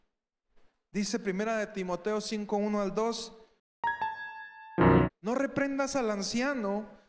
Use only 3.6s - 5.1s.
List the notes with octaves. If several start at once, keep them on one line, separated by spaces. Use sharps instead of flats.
A#5 G#6
A5
B1 F#2 D#3 F3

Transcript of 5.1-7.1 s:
no reprendas al anciano,